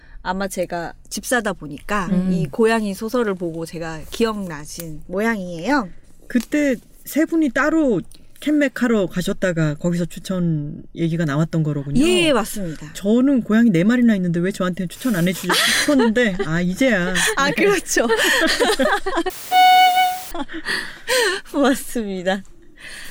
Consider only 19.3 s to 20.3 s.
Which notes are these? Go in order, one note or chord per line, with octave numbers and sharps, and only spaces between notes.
F#5